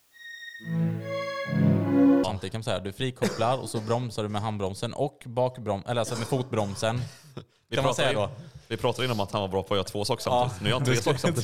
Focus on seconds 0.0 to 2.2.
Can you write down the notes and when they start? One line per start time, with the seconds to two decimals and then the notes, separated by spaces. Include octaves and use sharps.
0.10 A#6
0.59 A2 E3
0.98 C#5 G#6 C7
1.43 G#2 C#3 E3 F#3 G#3
1.76 C#4 F4 B4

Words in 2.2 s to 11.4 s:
samtidigt kan man säga. Du frikopplar och så bromsar du med handbromsen och bakbrom, eller alltså med fotbromsen. vi, kan man säga pratade, då. vi pratade innan om att han var bra på att göra två saker samtidigt. Nu gör han tre saker samtidigt.